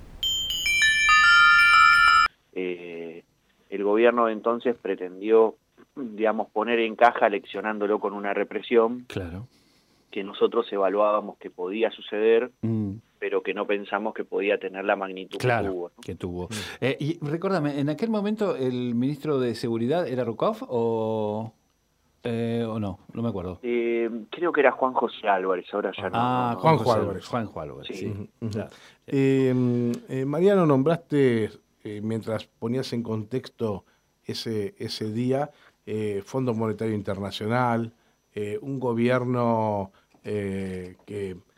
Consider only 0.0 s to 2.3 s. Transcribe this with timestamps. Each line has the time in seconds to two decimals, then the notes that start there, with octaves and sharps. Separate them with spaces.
0.23 G7
0.50 F#7
0.66 D7
0.82 A6
1.09 D#6
1.24 F6
1.59 D7
1.73 E6
1.93 D7
2.08 E6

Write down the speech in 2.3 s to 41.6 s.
eh, el gobierno de entonces pretendió, digamos, poner en caja leccionándolo con una represión. Claro. Que nosotros evaluábamos que podía suceder, mm. pero que no pensamos que podía tener la magnitud que tuvo. Que tuvo. Eh, y recuérdame, ¿en aquel momento el ministro de Seguridad era Rukov o.? Eh, ¿O no? No me acuerdo. Eh, creo que era Juan José Álvarez, ahora ya no. Ah, Juan Juan Álvarez. Juan Álvarez, sí. Mariano, nombraste eh, mientras ponías en contexto ese, ese día, eh, Fondo Monetario Internacional, eh, un gobierno que